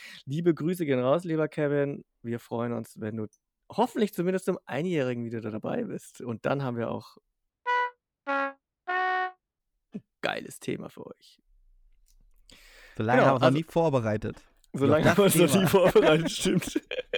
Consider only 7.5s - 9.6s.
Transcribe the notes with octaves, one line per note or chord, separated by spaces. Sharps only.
B4
C#4
F#4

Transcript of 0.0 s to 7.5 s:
Liebe Grüße gehen raus, lieber Kevin. Wir freuen uns, wenn du hoffentlich zumindest zum Einjährigen wieder dabei bist. Und dann haben wir auch